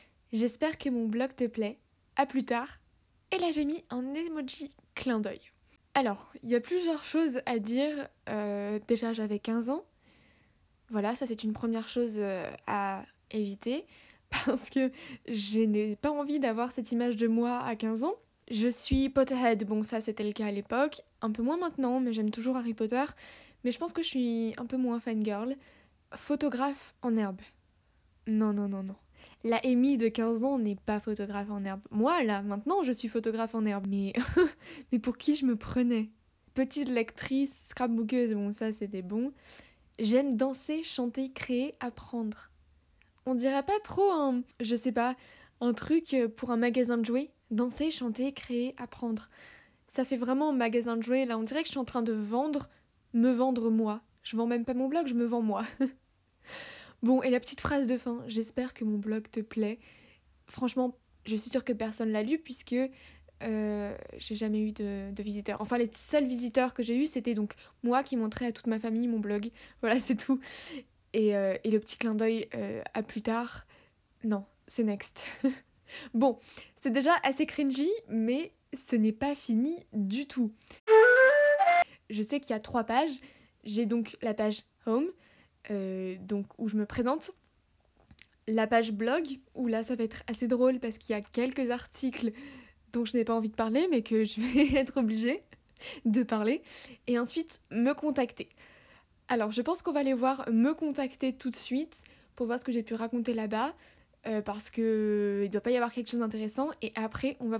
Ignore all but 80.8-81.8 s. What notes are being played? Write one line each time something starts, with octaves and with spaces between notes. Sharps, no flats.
A4
B4
C5
D5
G5
F5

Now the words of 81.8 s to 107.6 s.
Je sais qu'il y a trois pages. J'ai donc la page Home, donc où je me présente la page blog, où là ça va être assez drôle parce qu'il y a quelques articles dont je n'ai pas envie de parler, mais que je vais être obligée de parler. Et ensuite, me contacter. Alors, je pense qu'on va aller voir me contacter tout de suite pour voir ce que j'ai pu raconter là-bas. Euh, parce que il doit pas y avoir quelque chose d'intéressant et après on va